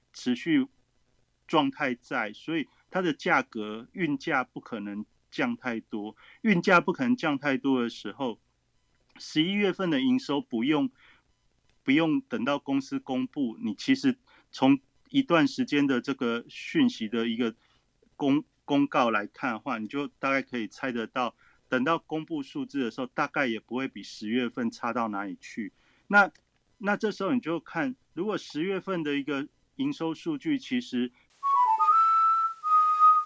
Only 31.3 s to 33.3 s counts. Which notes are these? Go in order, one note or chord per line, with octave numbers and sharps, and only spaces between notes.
C#6
B5
A5
D#6
E6
D#6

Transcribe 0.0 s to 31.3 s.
持续状态在，所以它的价格运价不可能降太多。运价不可能降太多的时候，十一月份的营收不用不用等到公司公布，你其实从一段时间的这个讯息的一个公公告来看的话，你就大概可以猜得到，等到公布数字的时候，大概也不会比十月份差到哪里去。那那这时候你就看，如果十月份的一个营收数据其实